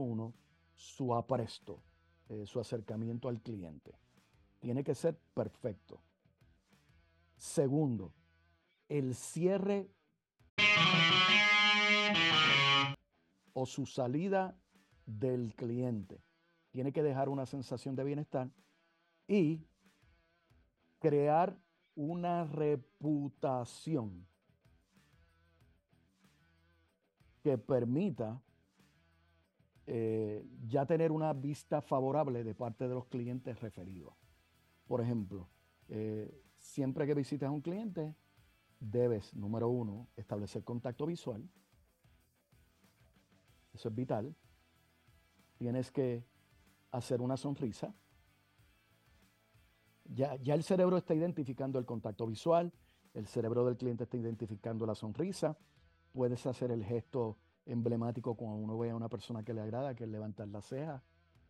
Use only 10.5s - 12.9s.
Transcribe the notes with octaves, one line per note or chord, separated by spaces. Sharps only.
G#3
E3
F#3
E3
F#3
G#3
E3
D#3
B2
C#3